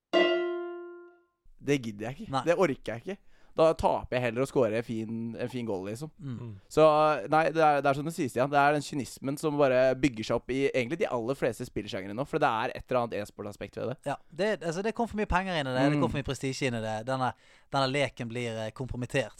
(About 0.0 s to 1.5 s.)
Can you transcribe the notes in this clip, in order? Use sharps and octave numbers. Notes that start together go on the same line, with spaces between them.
F4 E5